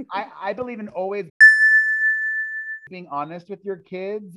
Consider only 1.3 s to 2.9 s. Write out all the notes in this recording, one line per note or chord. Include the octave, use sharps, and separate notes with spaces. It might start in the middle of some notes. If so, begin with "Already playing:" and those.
A6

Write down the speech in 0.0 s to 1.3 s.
I, I believe in always